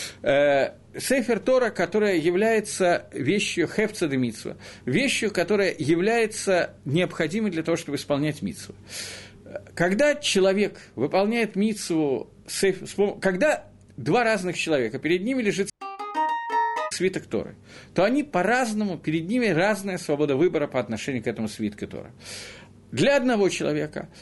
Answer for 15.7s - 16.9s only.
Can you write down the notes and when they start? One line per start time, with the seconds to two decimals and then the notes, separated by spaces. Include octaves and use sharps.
15.81 G4
15.99 G#4
16.15 D#4 A#5
16.29 A#5
16.50 A4 A#5
16.76 D#5 A5 B5